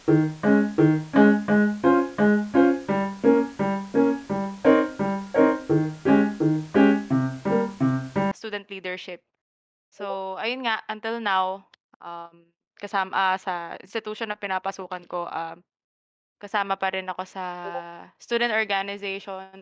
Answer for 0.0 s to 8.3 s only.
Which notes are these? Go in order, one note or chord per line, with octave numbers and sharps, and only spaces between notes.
D#3
G#3 C#4
D#3
G#3 C#4
G#3
C#4 F4 C5
G#3
C#4 F4 C5
G3
A#3 C#4
G3
A#3 C#4
G3
C4 D#4 A#4 C#5
G3
C4 D#4 A#4 C#5
D#3
G#3 C#4 G4
D#3
G#3 C#4 G4
C3
G3 A#3
C3
G3